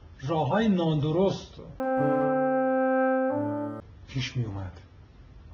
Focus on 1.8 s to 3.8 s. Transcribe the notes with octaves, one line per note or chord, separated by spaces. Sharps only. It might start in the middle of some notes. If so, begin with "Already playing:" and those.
Already playing: C4
D3
A2 D4